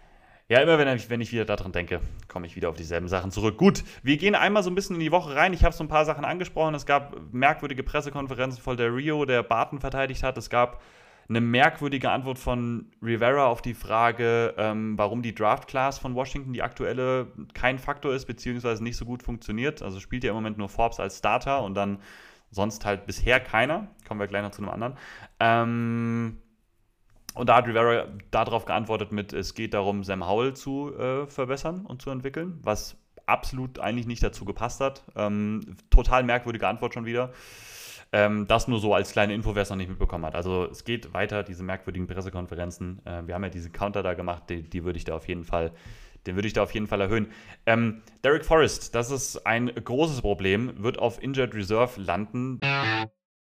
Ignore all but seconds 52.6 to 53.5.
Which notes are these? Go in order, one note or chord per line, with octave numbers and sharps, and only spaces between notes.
C#3
A2